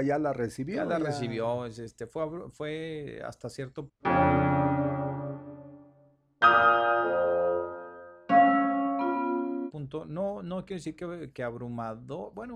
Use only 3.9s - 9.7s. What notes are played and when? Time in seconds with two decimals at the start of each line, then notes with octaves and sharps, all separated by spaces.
4.05 F2 C#3 C#4 D4
6.42 A#2 D#6 F6 G6
7.03 F2
8.29 C#4 F5 E6
8.99 B3 F4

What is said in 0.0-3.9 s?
ya la recibió. Ya la recibió. Este, fue, fue hasta cierto